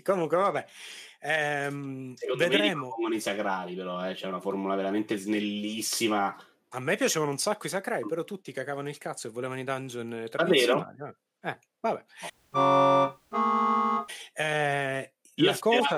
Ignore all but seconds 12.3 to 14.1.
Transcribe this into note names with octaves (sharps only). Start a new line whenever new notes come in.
C#3 F#3 D6
A3 A#3 G#4